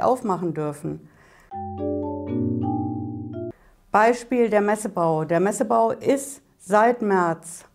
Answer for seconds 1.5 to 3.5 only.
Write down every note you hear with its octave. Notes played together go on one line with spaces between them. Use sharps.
F#2 G#3 F#4 G5
D4 F#4 G#4 D5
C#5 A5
G2 A#2 A#3 C4 D4 F#4
D4 D#4 G5 G#5
F4 E5